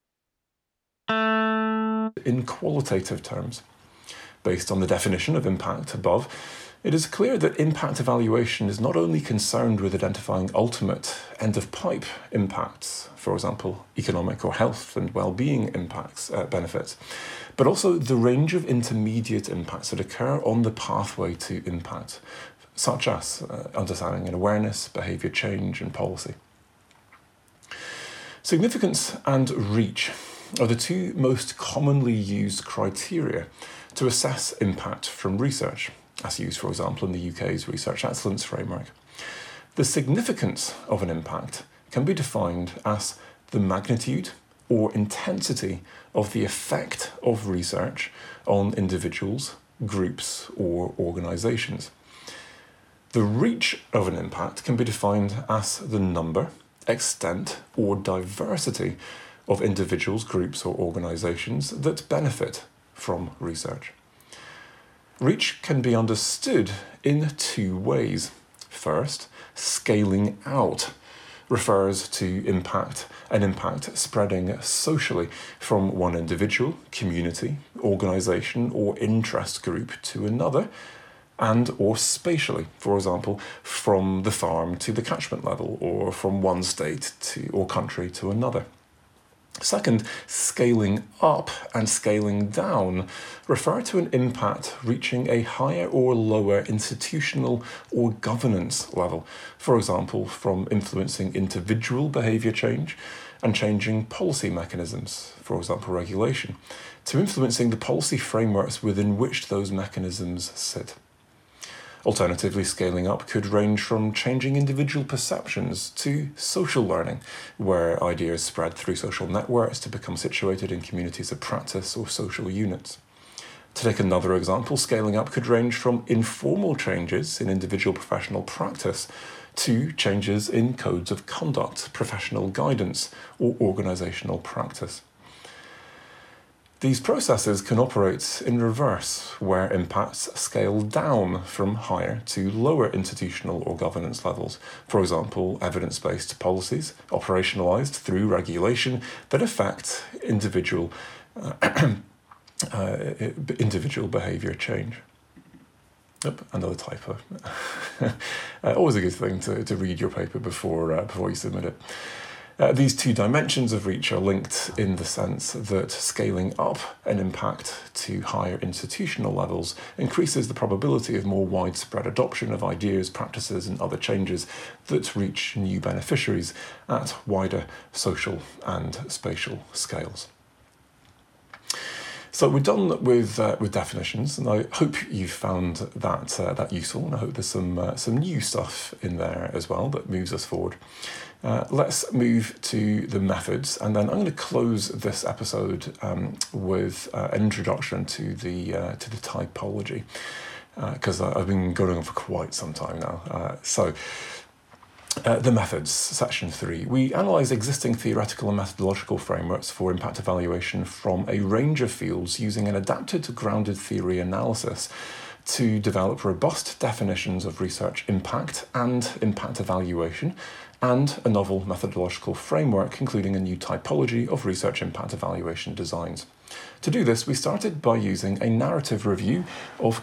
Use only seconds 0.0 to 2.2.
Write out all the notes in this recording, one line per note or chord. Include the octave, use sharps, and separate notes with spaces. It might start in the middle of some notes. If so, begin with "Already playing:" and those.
A3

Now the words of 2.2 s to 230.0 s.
in qualitative terms. Based on the definition of impact above, it is clear that impact evaluation is not only concerned with identifying ultimate end of pipe impacts, for example, economic or health and well being impacts, uh, benefits, but also the range of intermediate impacts that occur on the pathway to impact, such as uh, understanding and awareness, behaviour change, and policy. Significance and reach are the two most commonly used criteria to assess impact from research, as used, for example, in the UK's Research Excellence Framework. The significance of an impact can be defined as the magnitude or intensity of the effect of research on individuals, groups, or organisations. The reach of an impact can be defined as the number extent, or diversity of individuals, groups, or organisations that benefit from research. Reach can be understood in two ways. First, scaling out refers to impact, an impact spreading socially from one individual, community, organisation, or interest group to another, and or spatially, for example, from the farm to the catchment level or from one state to or country to another. Second, scaling up and scaling down refer to an impact reaching a higher or lower institutional or governance level, for example, from influencing individual behaviour change and changing policy mechanisms, for example, regulation, to influencing the policy frameworks within which those mechanisms sit. Alternatively, scaling up could range from changing individual perceptions to social learning, where ideas spread through social networks to become situated in communities of practice or social units. To take another example, scaling up could range from informal changes in individual professional practice to changes in codes of conduct, professional guidance, or organisational practice. These processes can operate in reverse, where impacts scale down from higher to lower institutional or governance levels. For example, evidence based policies operationalized through regulation that affect individual, uh, uh, individual behavior change. Yep, another typo. uh, always a good thing to, to read your paper before, uh, before you submit it. Uh, these two dimensions of reach are linked in the sense that scaling up an impact to higher institutional levels increases the probability of more widespread adoption of ideas, practices, and other changes that reach new beneficiaries at wider social and spatial scales. So we're done with uh, with definitions, and I hope you've found that uh, that useful. And I hope there's some uh, some new stuff in there as well that moves us forward. Uh, let's move to the methods, and then I'm going to close this episode um, with uh, an introduction to the uh, to the typology because I've been going on for quite some time now. so. Uh, the methods, section three. We analyse existing theoretical and methodological frameworks for impact evaluation from a range of fields using an adapted to grounded theory analysis to develop robust definitions of research impact and impact evaluation, and a novel methodological framework, including a new typology of research impact evaluation designs. To do this, we started by using a narrative review of